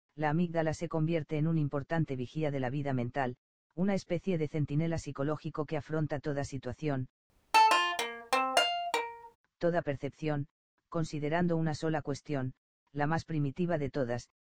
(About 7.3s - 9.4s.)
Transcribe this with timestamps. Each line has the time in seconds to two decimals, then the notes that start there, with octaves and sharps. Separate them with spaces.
7.54 A4
7.71 F4
7.99 A#3
8.33 C4
8.57 F5
8.94 A#4